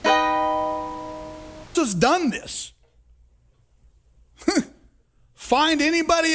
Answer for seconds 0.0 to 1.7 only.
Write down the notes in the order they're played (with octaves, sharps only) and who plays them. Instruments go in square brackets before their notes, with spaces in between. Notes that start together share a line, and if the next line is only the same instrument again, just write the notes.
[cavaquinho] D#4 B4 D#5 G5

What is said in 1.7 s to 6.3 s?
has done this? Find anybody